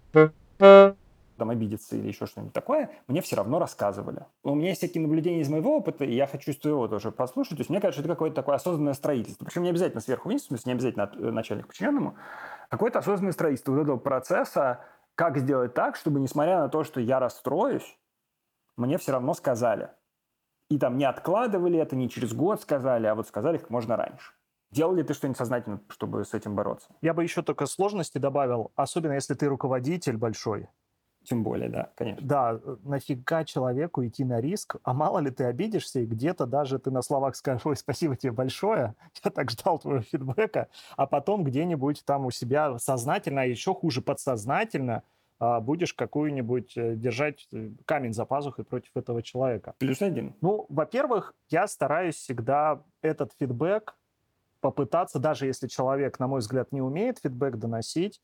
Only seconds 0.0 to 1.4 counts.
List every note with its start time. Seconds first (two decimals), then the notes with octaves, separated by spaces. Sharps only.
0.16 D#3
0.62 G3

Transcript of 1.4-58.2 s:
там обидеться или еще что-нибудь такое, мне все равно рассказывали. У меня есть всякие наблюдения из моего опыта, и я хочу с твоего тоже послушать. То есть мне кажется, это какое-то такое осознанное строительство. Причем не обязательно сверху вниз, в смысле, не обязательно от, э, начальник подчиненному. Какое-то осознанное строительство вот этого процесса, как сделать так, чтобы, несмотря на то, что я расстроюсь, мне все равно сказали. И там не откладывали это, не через год сказали, а вот сказали как можно раньше. Делал ли ты что-нибудь сознательно, чтобы с этим бороться? Я бы еще только сложности добавил, особенно если ты руководитель большой. Тем более, да, конечно. Да, нафига человеку идти на риск? А мало ли ты обидишься, и где-то даже ты на словах скажешь, ой, спасибо тебе большое, я так ждал твоего фидбэка, а потом где-нибудь там у себя сознательно, а еще хуже, подсознательно а, будешь какую-нибудь э, держать э, камень за пазухой против этого человека. Плюс один. Ну, во-первых, я стараюсь всегда этот фидбэк попытаться, даже если человек, на мой взгляд, не умеет фидбэк доносить,